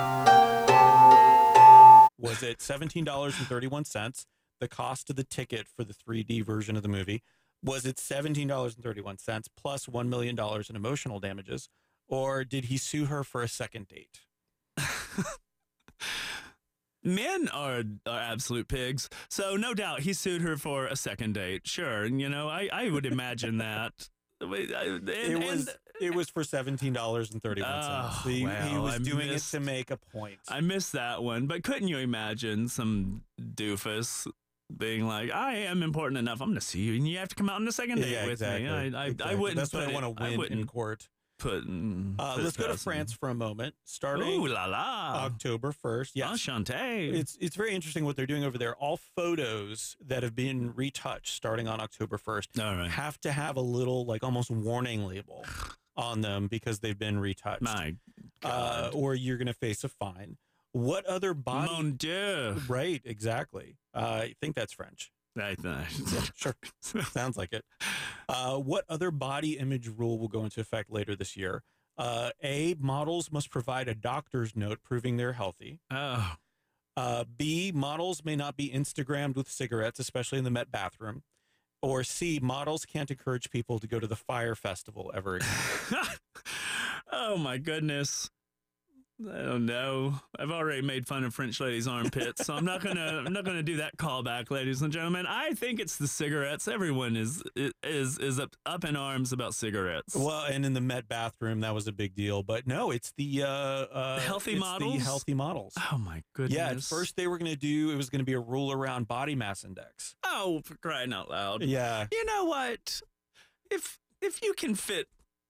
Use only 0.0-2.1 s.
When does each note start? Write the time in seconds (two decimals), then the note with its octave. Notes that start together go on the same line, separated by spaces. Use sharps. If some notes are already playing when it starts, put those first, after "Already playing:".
Already playing: C3 F5
0.26 A#3 G5
0.68 C3 A5
1.11 A#3
1.55 C3 A5